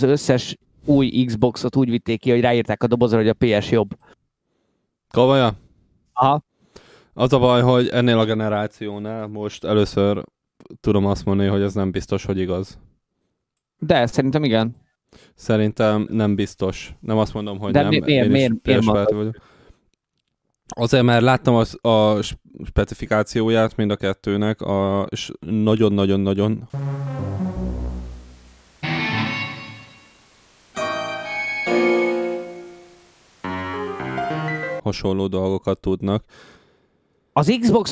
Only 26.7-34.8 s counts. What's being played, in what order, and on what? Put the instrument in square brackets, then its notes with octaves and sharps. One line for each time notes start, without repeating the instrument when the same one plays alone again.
[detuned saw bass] C#3
C4
G2
F#3
B1
[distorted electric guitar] E2 D#3
A3
A2 D3
C#5
[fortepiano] A1 C#6 [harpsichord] D#5 [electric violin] G5
[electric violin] G#5 C#7
[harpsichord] F3 [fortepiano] A#3 B3 D4
[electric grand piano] F#2
G#4
G4
C2
F5
D#3
B6
C5